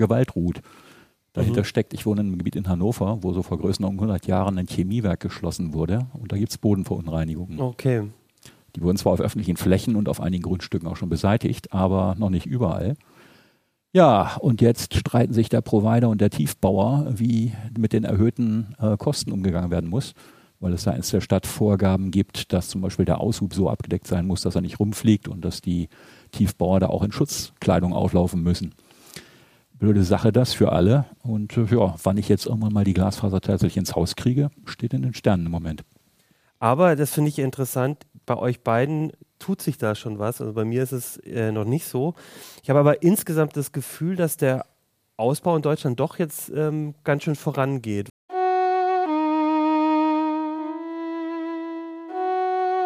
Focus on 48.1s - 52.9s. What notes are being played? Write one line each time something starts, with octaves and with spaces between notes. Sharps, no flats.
F#4
D#4
E4
F#4